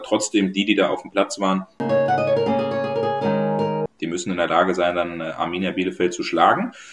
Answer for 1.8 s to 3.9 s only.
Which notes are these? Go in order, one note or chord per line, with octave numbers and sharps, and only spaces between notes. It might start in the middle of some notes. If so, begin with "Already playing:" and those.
Already playing: C#3 A#3 D#4
C#5
F#5
D#5
C#5
A#4
C#3 A#3 C#4 G#4
G#4
C#5
G#4
A#4
G#4
D#3 G#3 C#4 A#4
A#4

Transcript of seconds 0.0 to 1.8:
trotzdem die, die da auf dem Platz waren,